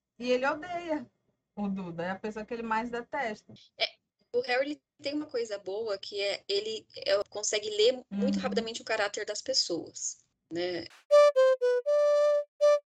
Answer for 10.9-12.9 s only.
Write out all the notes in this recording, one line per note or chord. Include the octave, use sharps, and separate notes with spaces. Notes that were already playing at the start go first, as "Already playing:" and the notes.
D5
C5
B4
D5
D5